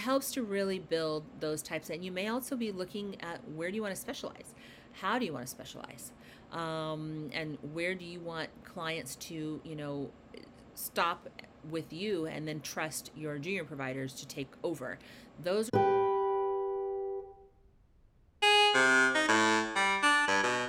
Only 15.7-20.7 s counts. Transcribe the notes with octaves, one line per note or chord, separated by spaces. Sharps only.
G4 B4
G#4
C3
D#4
A2
G3
D4
G2
B2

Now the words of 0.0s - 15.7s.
helps to really build those types and you may also be looking at where do you want to specialize? How do you want to specialize? Um, and where do you want clients to you know stop with you and then trust your junior providers to take over? Those